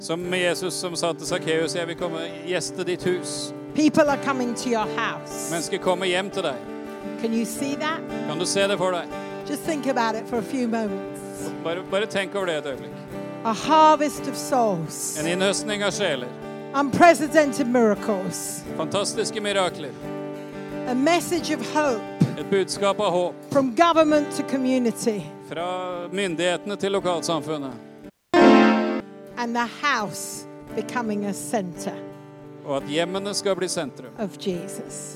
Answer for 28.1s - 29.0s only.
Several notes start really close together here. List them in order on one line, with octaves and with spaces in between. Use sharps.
F4 D#4 C#4 A3 C4